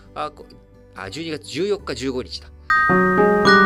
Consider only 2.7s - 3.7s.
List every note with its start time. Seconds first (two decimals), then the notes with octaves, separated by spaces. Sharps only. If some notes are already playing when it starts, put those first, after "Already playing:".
Already playing: D#6 G6 A#6
2.89 F#3
3.17 G#3
3.45 G3 D6 F#6 A#6